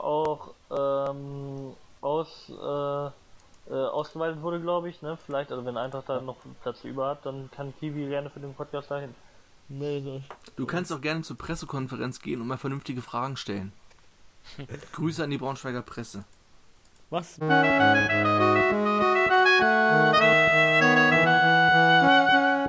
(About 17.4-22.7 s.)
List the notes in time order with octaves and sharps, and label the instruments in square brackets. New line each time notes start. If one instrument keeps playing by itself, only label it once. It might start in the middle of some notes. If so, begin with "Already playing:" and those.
Already playing: [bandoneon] D#3
[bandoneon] C#4 [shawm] F#5
[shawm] E5
[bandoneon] G#2 [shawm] F#5
[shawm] G#5
[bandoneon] G#2 [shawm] E5
[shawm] D#5
[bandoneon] F#4 [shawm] D#5
[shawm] E5
[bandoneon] G#3
[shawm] D#5
[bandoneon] F#4 [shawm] D#5
[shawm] E5
[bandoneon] F#4 [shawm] F#5
[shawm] G#5
[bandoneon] A3 [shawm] F#5
[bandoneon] D#3
[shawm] D#5
[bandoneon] D#3 [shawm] E5
[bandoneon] D#3
[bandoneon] B3 [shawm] C#5
[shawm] C#5
[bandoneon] E3 [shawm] E5
[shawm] F#5
[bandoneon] E3
E3
C#4
C#4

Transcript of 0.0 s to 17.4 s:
auch ähm, aus, äh, äh, ausgeweitet wurde, glaube ich, ne? Vielleicht, also wenn Eintracht da noch Platz über hat, dann kann Kiwi gerne für den Podcast dahin. Nee, du kannst auch gerne zur Pressekonferenz gehen und mal vernünftige Fragen stellen. Grüße an die Braunschweiger Presse. Was?